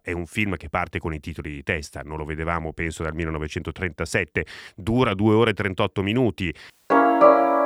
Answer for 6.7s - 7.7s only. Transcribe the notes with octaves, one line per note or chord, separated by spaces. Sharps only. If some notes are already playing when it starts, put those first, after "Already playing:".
A#3 C#4 E4 C#5
A#3 C#4 E4 D5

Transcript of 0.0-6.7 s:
È un film che parte con i titoli di testa, non lo vedevamo penso dal 1937, dura 2 ore e 38 minuti,